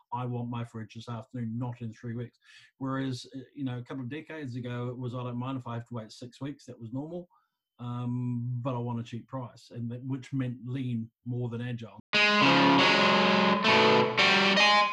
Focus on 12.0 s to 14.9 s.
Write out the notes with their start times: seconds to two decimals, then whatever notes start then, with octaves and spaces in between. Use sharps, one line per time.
12.14 G#3
12.41 C#3 F3
12.79 F#3 G#3
13.64 B2 A3
14.19 G3 F#4
14.57 D#5 G#5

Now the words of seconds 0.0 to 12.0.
I want my fridge this afternoon, not in three weeks. Whereas, uh, you know, a couple of decades ago, it was I don't mind if I have to wait six weeks. That was normal. Um, but I want a cheap price, and that, which meant lean more than agile.